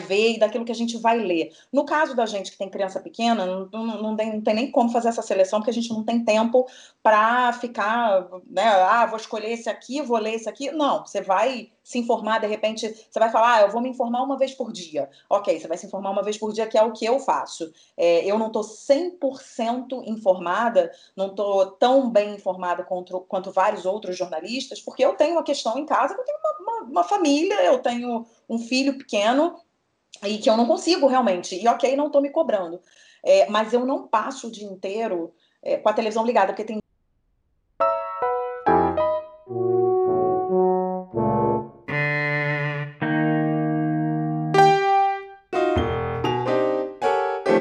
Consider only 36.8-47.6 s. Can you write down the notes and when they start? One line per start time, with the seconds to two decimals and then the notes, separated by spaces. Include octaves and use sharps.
37.80 C#5 E5 A#5 E6
38.22 B4 F#5 B5
38.66 F2 E4 G4 A4 G5 G#5
38.97 D#5 B5
39.50 A#2 F#4
40.06 B1 E2 A2
40.51 F#3
41.14 C#2 A#2 A3
41.88 D3
43.02 D#3 A#3 D#4
44.54 G4 G5
45.53 D#4 F4 F#4
45.76 E1 G7
46.24 B2 G#5 F7
46.46 C4 D4 D#4 G4
47.02 G4 A4 A#4 C#5 F#5 G#5
47.46 D#3 F3 A3 C4 C#4 G4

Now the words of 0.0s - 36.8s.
ver e daquilo que a gente vai ler. No caso da gente que tem criança pequena, não, não, tem, não tem nem como fazer essa seleção, porque a gente não tem tempo para ficar, né? Ah, vou escolher esse aqui, vou ler esse aqui. Não, você vai se informar, de repente, você vai falar, ah, eu vou me informar uma vez por dia. Ok, você vai se informar uma vez por dia, que é o que eu faço. É, eu não estou 100% informada, não estou tão bem informada quanto, quanto vários outros jornalistas, porque eu tenho uma questão em casa, eu tenho uma, uma, uma família, eu tenho um filho pequeno e que eu não consigo realmente. E ok, não estou me cobrando. É, mas eu não passo o dia inteiro é, com a televisão ligada, porque tem